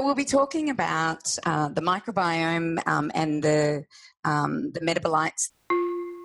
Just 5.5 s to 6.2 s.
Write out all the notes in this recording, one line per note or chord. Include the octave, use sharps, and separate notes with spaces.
F4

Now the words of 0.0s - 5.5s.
we'll be talking about uh, the microbiome um, and the um, the metabolites